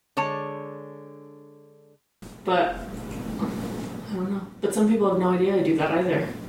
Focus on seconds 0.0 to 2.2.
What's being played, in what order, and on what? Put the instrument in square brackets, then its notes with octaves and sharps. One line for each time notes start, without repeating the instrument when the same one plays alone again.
[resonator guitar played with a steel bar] D3 G#3 C#5 A5